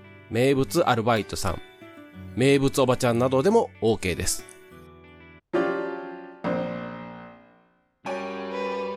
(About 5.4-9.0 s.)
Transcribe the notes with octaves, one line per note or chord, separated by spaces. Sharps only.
F3 F#3 C#4 F4 G4 D5
A#1 C4
F#2 G3 C#5 G5 G#5
B4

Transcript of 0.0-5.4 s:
名物アルバイトさん、名物おばちゃんなどでも OK です。